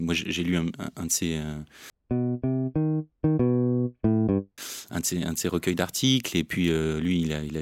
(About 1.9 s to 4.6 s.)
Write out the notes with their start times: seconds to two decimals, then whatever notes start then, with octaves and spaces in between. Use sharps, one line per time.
2.11 B2
2.44 C3
2.76 D#3
3.24 D#3
3.39 B2
4.04 A2
4.29 G2